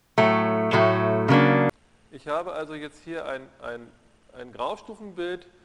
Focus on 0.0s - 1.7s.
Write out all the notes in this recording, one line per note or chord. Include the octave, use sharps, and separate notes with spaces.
A2 F#3 A3
A2 F#3 A3
C#3 F#3 A#3 D4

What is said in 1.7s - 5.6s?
Ich habe also jetzt hier ein, ein, ein Graustufenbild